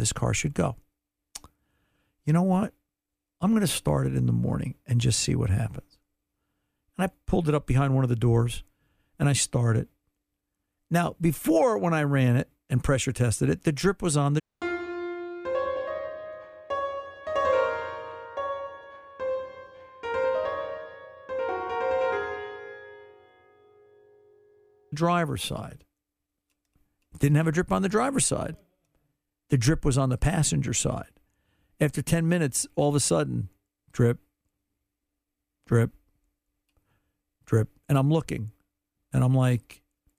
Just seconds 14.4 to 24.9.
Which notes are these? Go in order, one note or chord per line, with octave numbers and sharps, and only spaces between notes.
F4
C5
C#5
C5
C#5
D#5
C#5
D#5
C#5
C5
A#4
C#5
C5
A#4
C5
C5
D#5
C#5
C5
A#4
F#4
A#4
C5
C5
A#4
G#4